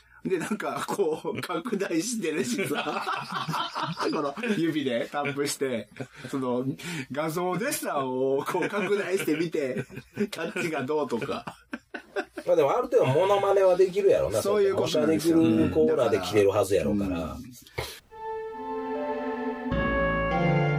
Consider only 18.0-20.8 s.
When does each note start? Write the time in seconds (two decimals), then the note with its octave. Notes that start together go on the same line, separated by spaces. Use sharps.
18.11 A4
18.53 B3 C4 A4
18.95 D5
19.71 A1 C#5
20.31 D3 F3 B4 F5 G5